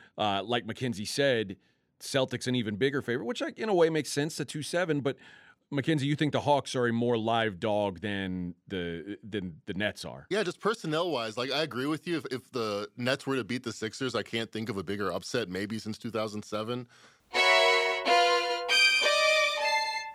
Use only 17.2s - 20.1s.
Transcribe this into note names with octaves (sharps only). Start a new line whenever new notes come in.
F#4 A#4 C#5 E5 B5 C#7
F4 B4 F6
D#6 G6 D7
D5 D#5 D6
A5 C7